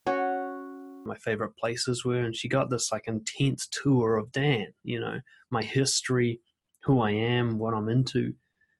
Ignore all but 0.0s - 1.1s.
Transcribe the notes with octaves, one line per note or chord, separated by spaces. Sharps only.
C#4 F#4 C#5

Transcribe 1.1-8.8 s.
my favorite places were. And she got this like intense tour of Dan, you know, my history, who I am, what I'm into.